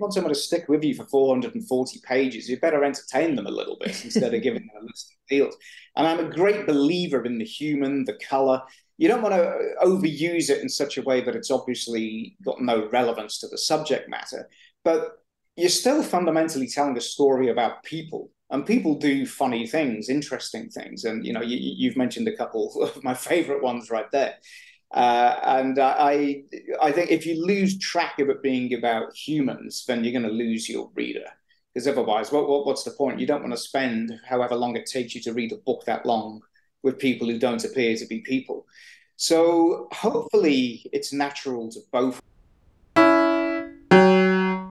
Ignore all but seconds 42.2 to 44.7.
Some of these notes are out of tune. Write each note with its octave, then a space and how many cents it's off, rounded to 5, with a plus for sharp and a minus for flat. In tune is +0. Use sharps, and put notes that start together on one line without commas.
C#4 +35 E4 +5
F#3 +25 G5 +0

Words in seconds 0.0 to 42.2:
want someone to stick with you for 440 pages, you better entertain them a little bit instead of giving them a list of deals. And I'm a great believer in the human, the color you don't want to overuse it in such a way that it's obviously got no relevance to the subject matter, but you're still fundamentally telling a story about people. And people do funny things, interesting things, and you know you, have mentioned a couple of my favorite ones right there. Uh, and I, I think if you lose track of it being about humans, then you're going to lose your reader. Because otherwise, what, what, what's the point? You don't want to spend however long it takes you to read a book that long with people who don't appear to be people. So hopefully it's natural to both